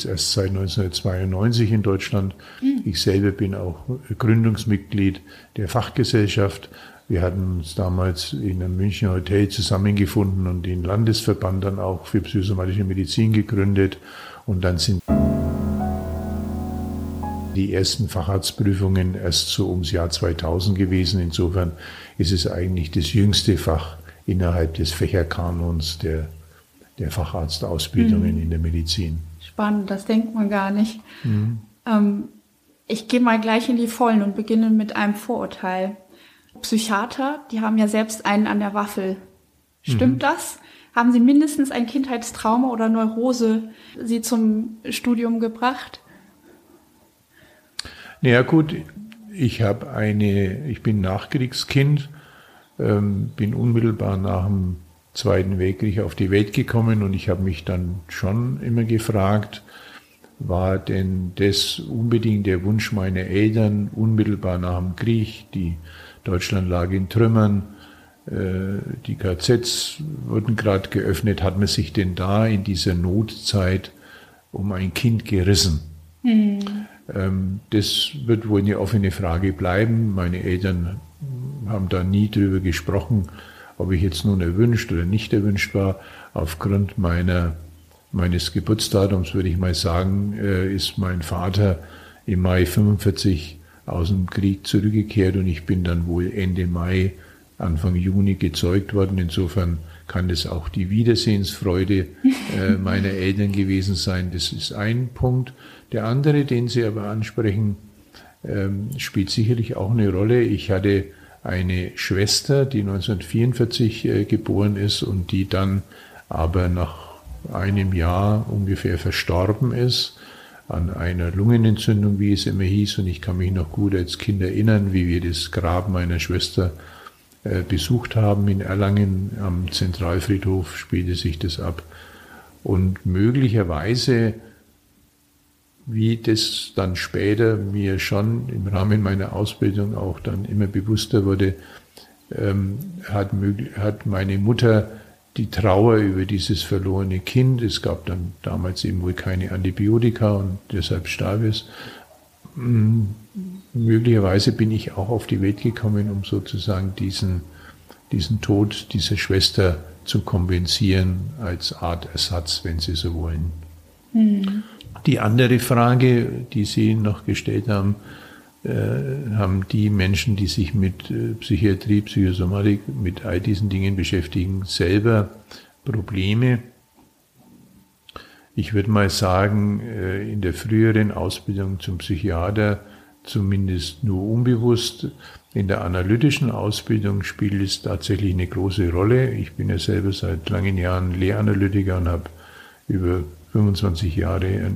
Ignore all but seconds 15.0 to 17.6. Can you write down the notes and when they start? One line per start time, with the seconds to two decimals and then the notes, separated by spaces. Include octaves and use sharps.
15.08 E1 D#2 C#3 G#3 E5
15.80 F#5
17.23 G#5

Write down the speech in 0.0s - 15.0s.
erst seit 1992 in Deutschland. Mhm. Ich selber bin auch Gründungsmitglied der Fachgesellschaft. Wir hatten uns damals in einem Münchner Hotel zusammengefunden und den Landesverband dann auch für psychosomatische Medizin gegründet. Und dann sind